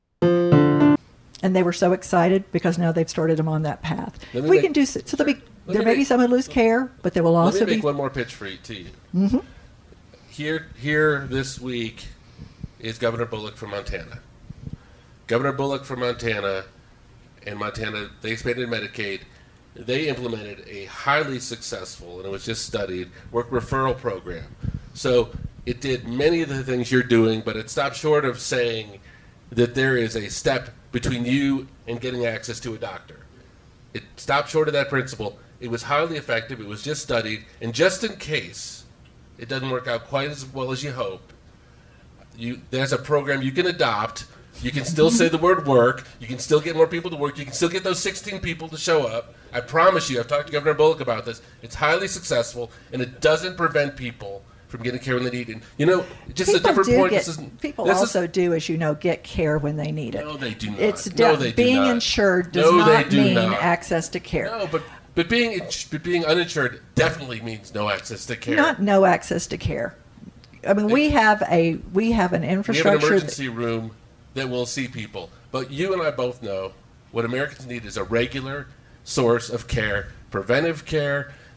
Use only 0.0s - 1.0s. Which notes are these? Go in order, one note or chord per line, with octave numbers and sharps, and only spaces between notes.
F3
D3
D4